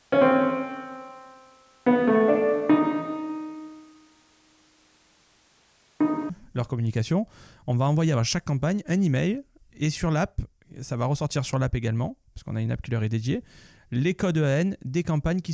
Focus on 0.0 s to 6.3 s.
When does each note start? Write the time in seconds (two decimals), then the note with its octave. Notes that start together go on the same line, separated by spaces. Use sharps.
0.12 C#4
0.21 C4
1.86 B3
2.07 A3
2.28 D4
2.69 D#4
6.00 D#4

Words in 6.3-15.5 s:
leur communication. On va envoyer à chaque campagne un email et sur l'app, ça va ressortir sur l'app également, parce qu'on a une app qui leur est dédiée, les codes EAN des campagnes qui